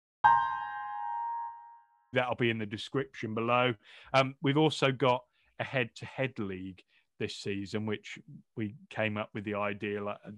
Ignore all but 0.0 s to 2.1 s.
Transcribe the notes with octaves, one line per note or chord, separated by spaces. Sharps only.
G#5 A#5 C6 G6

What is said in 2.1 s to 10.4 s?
That'll be in the description below. Um, we've also got a head-to-head league this season, which we came up with the idea like,